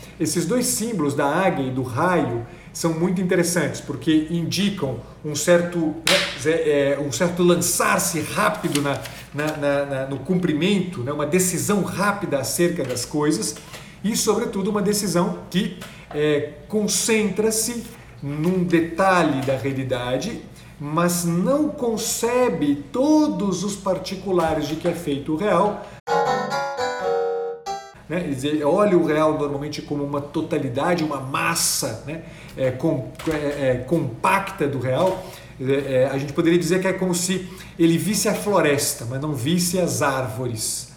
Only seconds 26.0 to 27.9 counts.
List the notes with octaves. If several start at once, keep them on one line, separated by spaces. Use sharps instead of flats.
D3 D#3 F3 G#3 C#4 D#4
D3 G3 A3 B3 C4
C#4 F4 F5 A#5 B5 D6
B3 D4 E4 G5
D#3 F#3
G4 E5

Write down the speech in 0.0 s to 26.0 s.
esses dois símbolos da águia e do raio são muito interessantes porque indicam um certo, né, é, um certo lançar-se rápido na, na, na, no cumprimento, né, uma decisão rápida acerca das coisas e, sobretudo, uma decisão que é, concentra-se num detalhe da realidade, mas não concebe todos os particulares de que é feito o real.